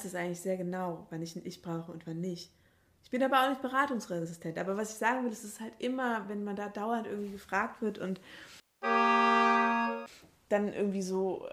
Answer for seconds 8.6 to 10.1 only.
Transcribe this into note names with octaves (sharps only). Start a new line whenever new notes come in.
A#3 G4 C#5 D#6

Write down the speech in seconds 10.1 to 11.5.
dann irgendwie so